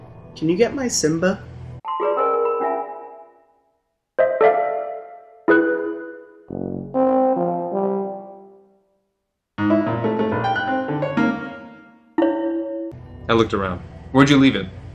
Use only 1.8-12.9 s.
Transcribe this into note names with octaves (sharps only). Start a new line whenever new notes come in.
A5 C6
F4 G#4 B4 D5
C#4 A#4 C5 D#5 G#5
A#4
B5
C#4 D4 F4 E5 G#5
C5 D#5 E5
A4 D5 E5 F5
E4 G#4 B4 F#6
F#1
C4
F3
G3
G#2
E4
A#2
A3
A3
A#1
G5
F#6
C4
D3
C#5
A#3
E4 C#5